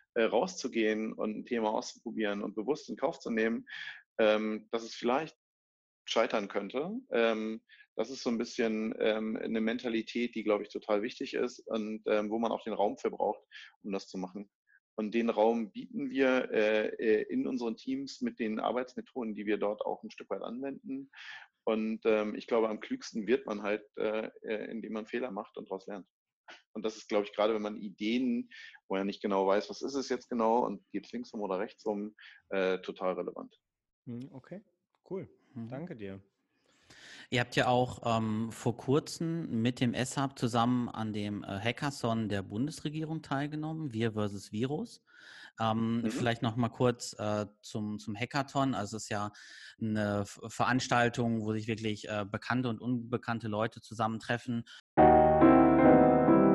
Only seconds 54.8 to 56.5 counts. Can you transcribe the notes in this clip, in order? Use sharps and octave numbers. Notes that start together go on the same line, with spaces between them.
D#2 D#4 F#4
D#3 C4 E4
C4
D#2 B3 D#4
G3 C4 E4